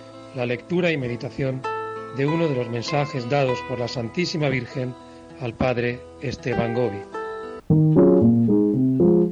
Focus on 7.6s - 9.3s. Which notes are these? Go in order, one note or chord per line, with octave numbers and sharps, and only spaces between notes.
D#3
F#3 C#4 F4 G#4
A#2
G#3 D#4
C3
F3 G#3